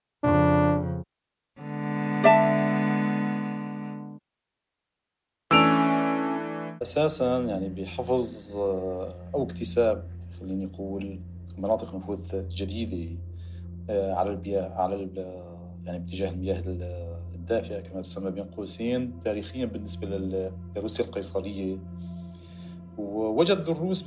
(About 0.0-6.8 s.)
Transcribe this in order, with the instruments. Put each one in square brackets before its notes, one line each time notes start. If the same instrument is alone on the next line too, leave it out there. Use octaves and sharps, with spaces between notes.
[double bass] F2 C#3 [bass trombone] D4
[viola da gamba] D3 G#3 B3
[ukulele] D5 E5 A5
[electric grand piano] E3 A3 D4 [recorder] C#4 [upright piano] E6 D7 F7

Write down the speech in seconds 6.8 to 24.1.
أساسا يعني بحفظ آه، أو اكتساب خليني أقول مناطق نفوذ جديدة آه، على المياه على يعني باتجاه المياه الدافئه كما تسمى بين قوسين تاريخيا بالنسبة لروسيا القيصرية. ووجد الروس